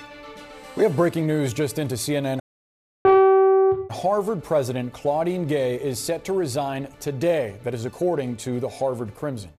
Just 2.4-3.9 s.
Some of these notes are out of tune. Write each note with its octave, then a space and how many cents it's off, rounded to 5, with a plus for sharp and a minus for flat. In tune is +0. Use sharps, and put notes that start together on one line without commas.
G4 -35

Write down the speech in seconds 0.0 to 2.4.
We have breaking news just into CNN.